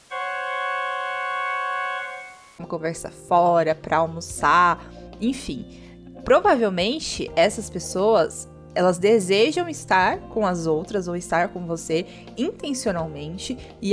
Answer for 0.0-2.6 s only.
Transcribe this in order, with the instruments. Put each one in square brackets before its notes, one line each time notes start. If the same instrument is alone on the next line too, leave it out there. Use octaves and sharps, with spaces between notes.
[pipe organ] C5 C#5 F#5 C#6